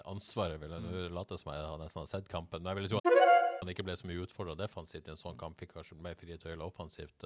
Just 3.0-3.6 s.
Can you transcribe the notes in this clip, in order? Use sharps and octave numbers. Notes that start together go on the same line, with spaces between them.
F4
B4
C#5
F#5
F5